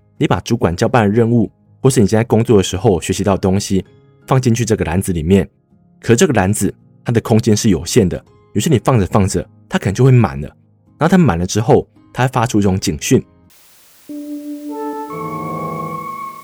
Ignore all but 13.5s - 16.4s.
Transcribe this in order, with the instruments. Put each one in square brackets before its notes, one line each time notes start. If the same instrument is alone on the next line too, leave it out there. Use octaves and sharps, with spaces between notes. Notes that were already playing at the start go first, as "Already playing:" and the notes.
[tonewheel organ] D4
[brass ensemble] A4
[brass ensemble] D#2 G#2 E3 [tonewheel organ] C#6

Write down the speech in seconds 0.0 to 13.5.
你把主管交办的任务，或是你现在工作的时候学习到的东西放进去这个篮子里面。可是这个篮子它的空间是有限的，于是你放着放着，它可能就会满了。然后它满了之后，它会发出一种警讯。